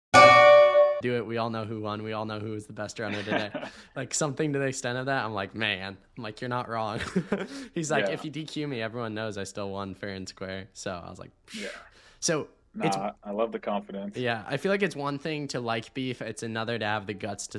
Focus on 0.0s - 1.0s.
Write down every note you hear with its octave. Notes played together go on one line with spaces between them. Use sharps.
F#4 D5